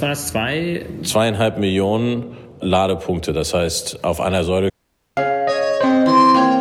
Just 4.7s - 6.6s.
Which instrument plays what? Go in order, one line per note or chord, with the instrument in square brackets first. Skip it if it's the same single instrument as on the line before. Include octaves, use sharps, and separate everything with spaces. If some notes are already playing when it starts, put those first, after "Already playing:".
[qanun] C#3 [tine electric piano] F5
[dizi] C#5 [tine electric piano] D#5
[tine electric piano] C4 C5 [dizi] D#5
[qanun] E3 [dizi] C6
[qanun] A#3 C#5 [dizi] G5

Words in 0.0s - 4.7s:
waren das? Zwei? Zweieinhalb Millionen Ladepunkte. Das heißt, auf einer Säule